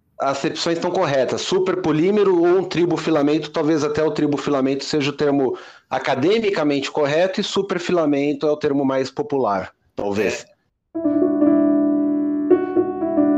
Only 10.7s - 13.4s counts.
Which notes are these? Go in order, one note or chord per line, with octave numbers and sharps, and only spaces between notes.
E4
D4
E4
F#4
D4
E4
F#4
F#4
E4
D4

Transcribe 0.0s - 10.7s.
acepções estão corretas. Superpolímero ou um tribofilamento, talvez até o tribofilamento seja o termo academicamente correto e superfilamento é o termo mais popular, talvez.